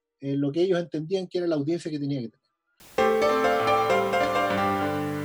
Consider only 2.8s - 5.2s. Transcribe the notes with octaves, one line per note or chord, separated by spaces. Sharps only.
A3 G4 C5
A4 D5
C4
C5 F5
A2
D5 G5
G3 C5 F5
C5 F5
D4 D5
C5 F5
G2
G4
D3